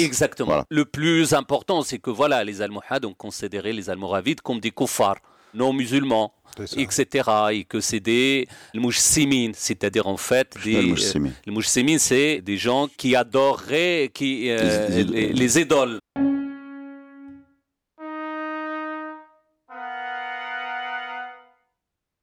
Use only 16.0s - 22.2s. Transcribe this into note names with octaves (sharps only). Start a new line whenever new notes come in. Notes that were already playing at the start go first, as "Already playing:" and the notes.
C#4
D#4
B3 A#4 F5 F#5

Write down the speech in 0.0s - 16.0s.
Exactement. Voilà. Le plus important, c'est que voilà, les Almohades ont considéré les Almoravides comme des kuffars, non musulmans, etc. Et que c'est des mouchsimines, c'est-à-dire en fait des... les mouchsimines, c'est des gens qui adoreraient qui, euh, Les- les, les- les idoles.